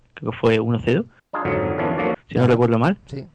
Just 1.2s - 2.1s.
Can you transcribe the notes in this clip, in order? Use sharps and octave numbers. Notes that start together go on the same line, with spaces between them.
D4 D#4 F4 G#4
G#1 F2 G#2 D3 F#3
E2 D#3 F3 C#4 D4 E4
F3 F#3 A#3 F#4 A4 D5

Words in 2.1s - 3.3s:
si no recuerdo mal, Sí.